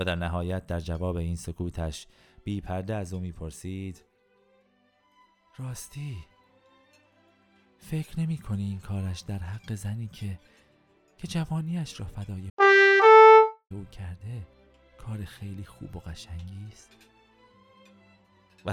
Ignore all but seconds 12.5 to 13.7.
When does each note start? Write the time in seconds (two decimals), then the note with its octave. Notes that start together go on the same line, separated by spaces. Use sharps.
12.60 G4
13.02 A4